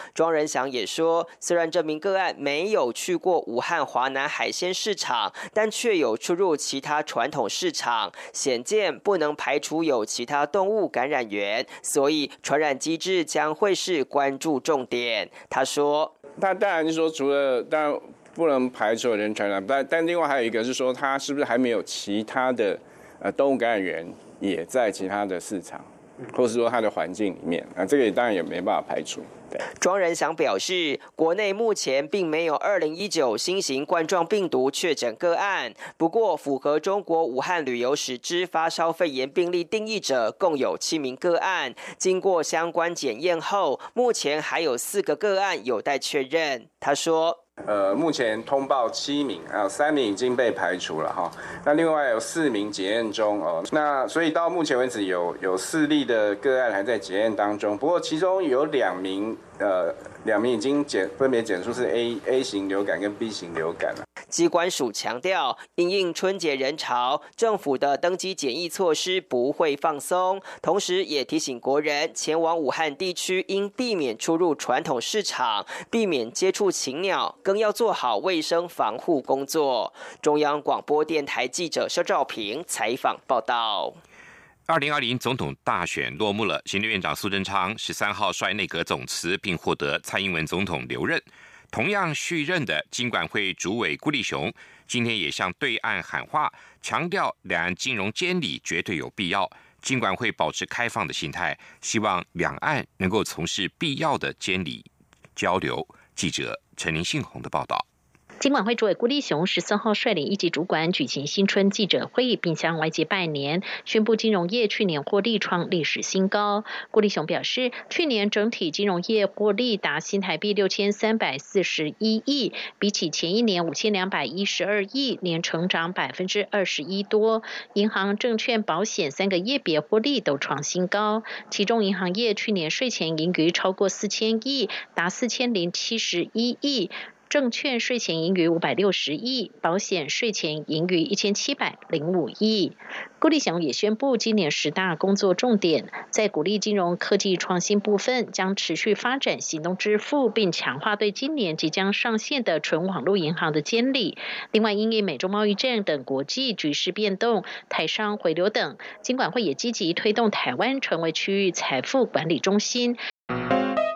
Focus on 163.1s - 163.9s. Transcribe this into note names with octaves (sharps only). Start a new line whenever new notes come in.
A#1 B2
G#3 C4 F#4 C5 C#5 F5
D#5 E5 D#6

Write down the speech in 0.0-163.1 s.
庄仁祥也说，虽然这名个案没有去过武汉华南海鲜市场，但却有出入其他传统市场，显见不能排除有其他动物感染源，所以传染机制将会是关注重点。他说：“他当然是说，除了但不能排除人传染，但但另外还有一个是说，他是不是还没有其他的呃动物感染源？”也在其他的市场，或是说它的环境里面，啊，这个当然也没办法排除。庄仁祥表示，国内目前并没有二零一九新型冠状病毒确诊个案，不过符合中国武汉旅游史之发烧肺炎病例定义者共有七名个案，经过相关检验后，目前还有四个个案有待确认。他说。呃，目前通报七名，还有三名已经被排除了哈。那另外有四名检验中哦。那所以到目前为止有有四例的个案还在检验当中，不过其中有两名呃 两名已经检分别检出是 A A 型流感跟 B 型流感了。机关署强调，因应春节人潮，政府的登机检疫措施不会放松。同时，也提醒国人前往武汉地区应避免出入传统市场，避免接触禽鸟，更要做好卫生防护工作。中央广播电台记者肖兆平采访报道。二零二零总统大选落幕了，行政院长苏贞昌十三号率内阁总辞，并获得蔡英文总统留任。同样续任的金管会主委顾立雄，今天也向对岸喊话，强调两岸金融监理绝对有必要，金管会保持开放的心态，希望两岸能够从事必要的监理交流。记者陈林信宏的报道。金管会主委郭立雄十四号率领一级主管举行新春记者会，并向外界拜年，宣布金融业去年获利创历史新高。郭立雄表示，去年整体金融业获利达新台币六千三百四十一亿，比起前一年五千两百一十二亿，年成长百分之二十一多。银行、证券、保险三个业别获利都创新高，其中银行业去年税前盈余超过四千亿，达四千零七十一亿。证券税前盈余五百六十亿，保险税前盈余一千七百零五亿。郭立祥也宣布，今年十大工作重点在鼓励金融科技创新部分，将持续发展行动支付，并强化对今年即将上线的纯网络银行的监理。另外，因应美中贸易战等国际局势变动、台商回流等，金管会也积极推动台湾成为区域财富管理中心。